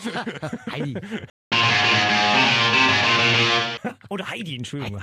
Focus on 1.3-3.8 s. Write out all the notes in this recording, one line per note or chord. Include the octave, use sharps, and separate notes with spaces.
A#2
A#2
G#2
A#2
G#2
G#2
C3
A#2
C3
G#2
A#2
A#2
A#2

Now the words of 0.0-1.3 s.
Heidi,